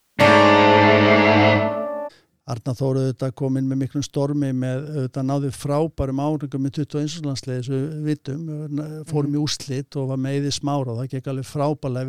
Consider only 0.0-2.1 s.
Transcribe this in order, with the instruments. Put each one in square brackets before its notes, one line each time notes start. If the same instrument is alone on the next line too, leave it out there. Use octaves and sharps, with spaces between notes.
[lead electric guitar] G#2 [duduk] A3 [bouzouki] C#4 D4